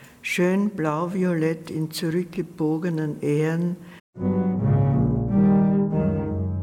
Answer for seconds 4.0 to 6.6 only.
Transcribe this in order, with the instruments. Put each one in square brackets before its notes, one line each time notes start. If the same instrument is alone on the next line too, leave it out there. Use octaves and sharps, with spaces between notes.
[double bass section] G1 G2 F#3 B3
G#1 C#2 A#2 C#3
A#1
D#3 G3
C#2 F#2 D#3
F#2